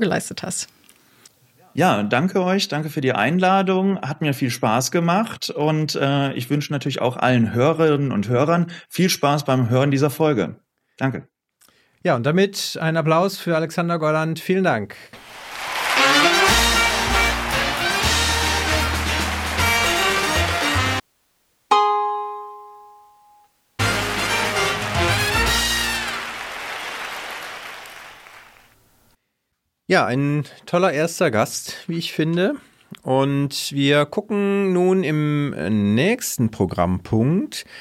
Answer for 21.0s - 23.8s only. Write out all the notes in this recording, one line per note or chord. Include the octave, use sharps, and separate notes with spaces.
G#4 G#5 C6 D#6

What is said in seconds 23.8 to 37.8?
Ja, ein toller erster Gast, wie ich finde. Und wir gucken nun im nächsten Programmpunkt